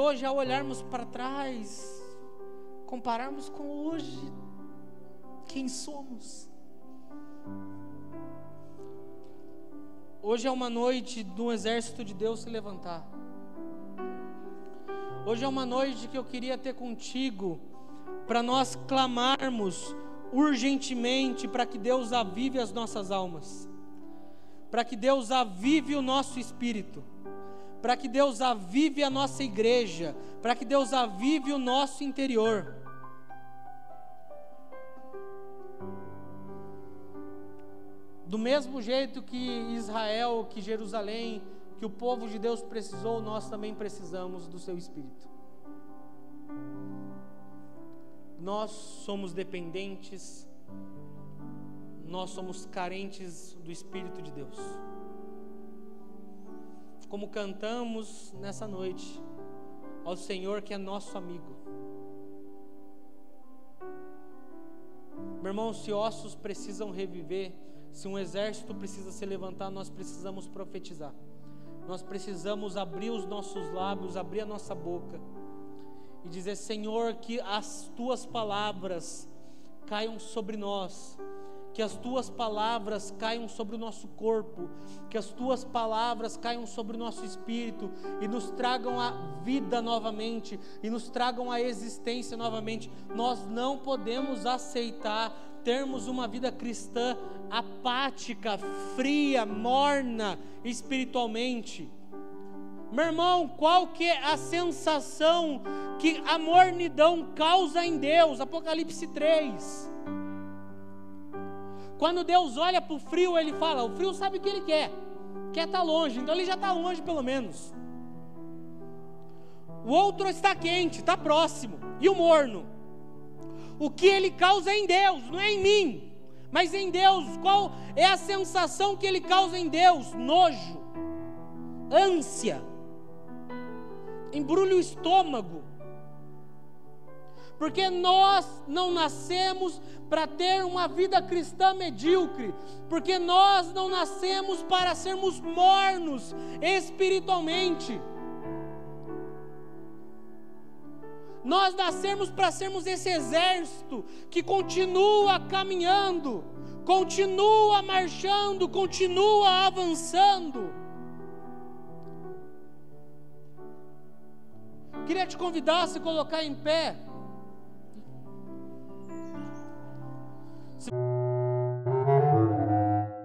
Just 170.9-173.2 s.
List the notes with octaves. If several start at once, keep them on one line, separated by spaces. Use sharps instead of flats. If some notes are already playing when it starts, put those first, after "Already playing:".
Already playing: B2
B2
C3
C#3
D3
A2
G#2
G2
G#2